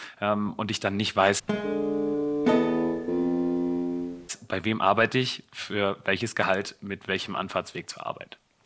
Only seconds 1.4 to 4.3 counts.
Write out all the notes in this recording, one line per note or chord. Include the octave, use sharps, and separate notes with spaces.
G#3
D3
E2 B3 A4 D#5
F2